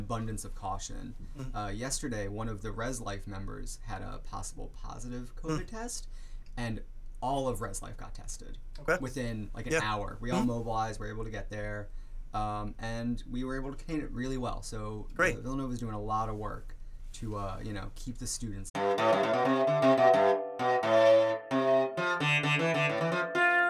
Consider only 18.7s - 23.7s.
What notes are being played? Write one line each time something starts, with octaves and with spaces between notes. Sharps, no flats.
G2
A2
G2
A2
B2
C3
D3
C3
B2
G2
B2
A2
C3
F3
D3
D3
E3
D3
A2
E3
F3
F4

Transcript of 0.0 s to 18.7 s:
abundance of caution. Mm-hmm. Uh, yesterday, one of the Res Life members had a possible positive COVID test, and all of Res Life got tested Mm. Okay. within like an Yeah. Mm-hmm. hour. We all mobilized, we were able to get there, um, and we were able to contain it really well. So Great. uh, Villanova is doing a lot of work to uh, you know keep the students